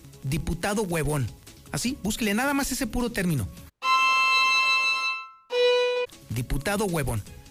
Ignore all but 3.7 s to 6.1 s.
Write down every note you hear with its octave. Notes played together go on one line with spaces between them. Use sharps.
C6 E6
B4